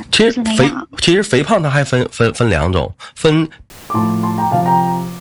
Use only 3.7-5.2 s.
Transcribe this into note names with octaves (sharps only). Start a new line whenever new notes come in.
D6
A2 F3 A5 C6
A5 C6
G5 A#5
C3 F3 F5 A5
G5 A#5